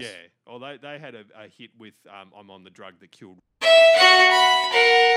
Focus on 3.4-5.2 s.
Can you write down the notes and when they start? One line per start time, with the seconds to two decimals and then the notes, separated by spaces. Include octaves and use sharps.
3.62 E5
3.96 F#4 F#5
4.31 B5
4.72 A#4 F#5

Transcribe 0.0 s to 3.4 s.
Yeah. Well, they, they had a, a hit with um, I'm on the drug that killed